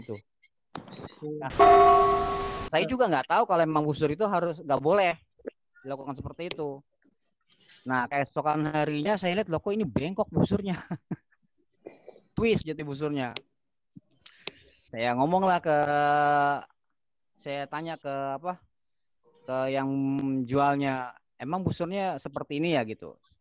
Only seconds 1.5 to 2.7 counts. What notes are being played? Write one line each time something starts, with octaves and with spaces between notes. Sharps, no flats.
G4 F5 F#5 C#6 E6